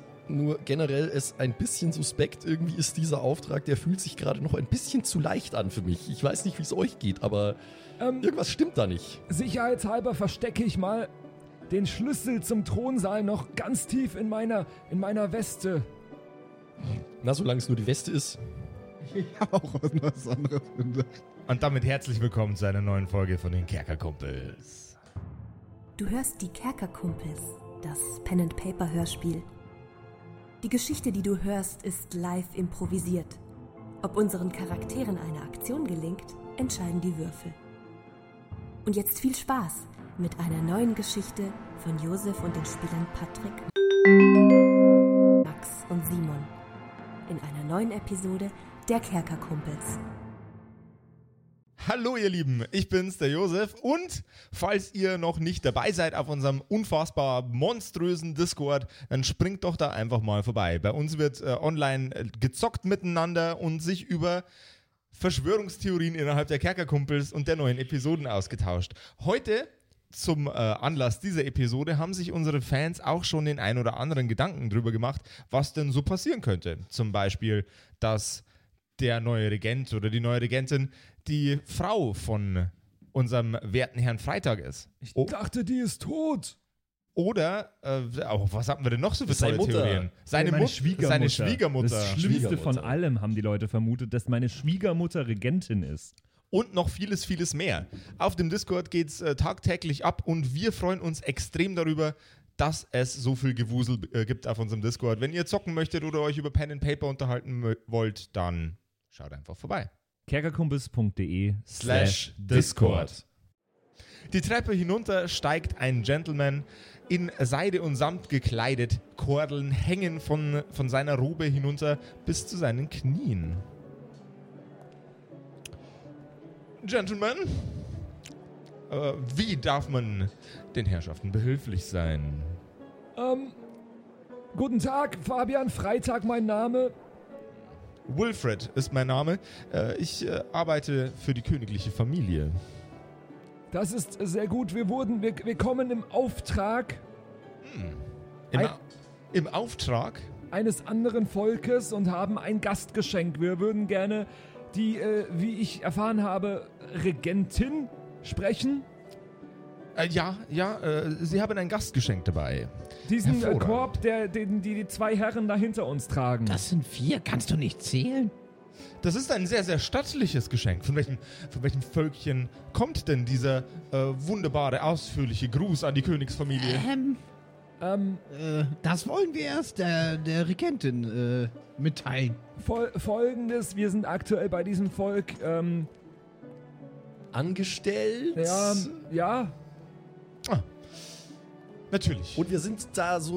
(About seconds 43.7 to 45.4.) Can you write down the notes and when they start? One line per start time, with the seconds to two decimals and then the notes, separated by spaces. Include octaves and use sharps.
43.76 G4
43.91 G4
44.05 G3
44.20 C4
44.35 D#5
44.50 C5